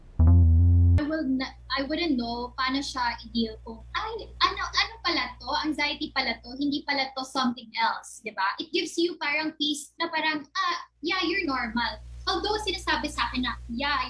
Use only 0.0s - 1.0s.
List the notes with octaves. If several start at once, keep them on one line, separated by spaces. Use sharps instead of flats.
E2
F2
E2
F2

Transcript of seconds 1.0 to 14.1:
I will na, I wouldn't know paano siya i-deal kung, ay, ano, ano pala to? Anxiety pala to? Hindi pala to something else, di ba? It gives you parang peace na parang, ah, yeah, you're normal. Although sinasabi sa akin na, yeah,